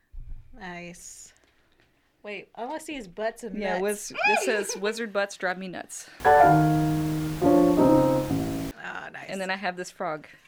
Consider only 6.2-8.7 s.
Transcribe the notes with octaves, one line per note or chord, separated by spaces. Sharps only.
A4 D5 F#5 A5 B5 G#6
D#3 F5
F3 D4 C#5
C#2 C4 D#4 D#5
A1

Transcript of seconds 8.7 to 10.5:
Ah, nice. And then I have this frog,